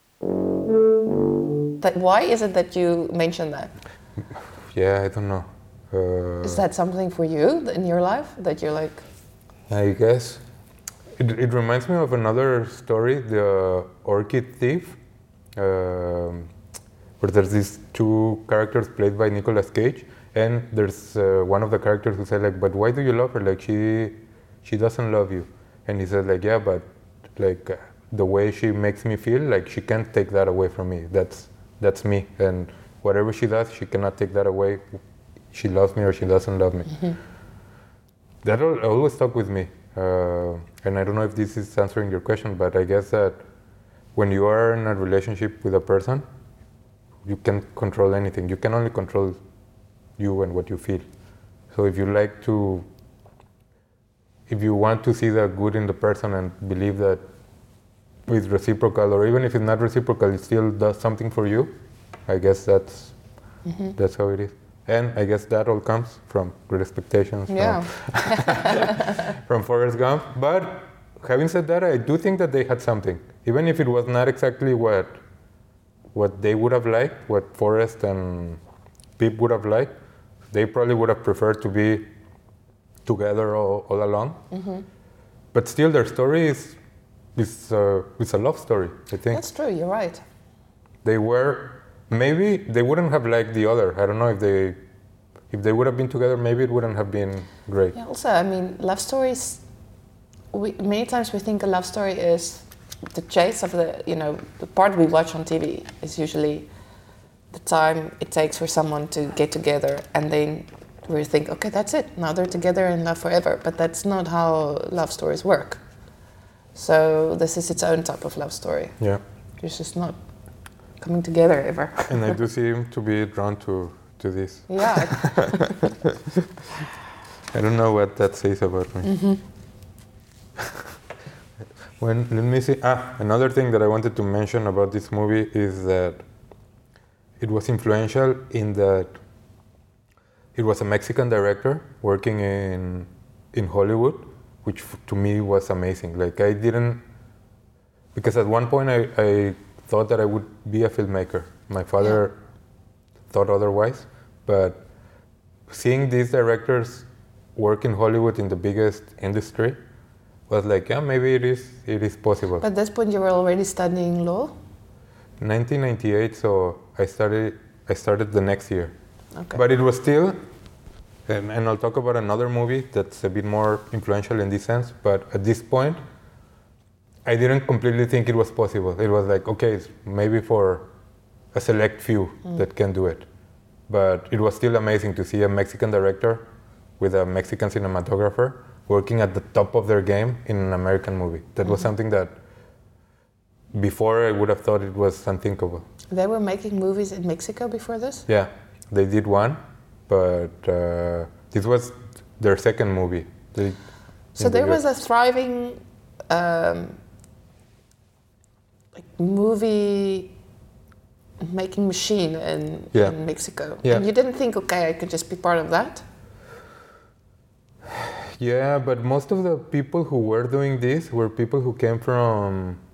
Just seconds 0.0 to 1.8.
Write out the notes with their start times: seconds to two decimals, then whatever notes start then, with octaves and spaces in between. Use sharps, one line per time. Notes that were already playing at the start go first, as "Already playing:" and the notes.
0.21 F#1
0.67 A3
1.06 G1
1.43 D3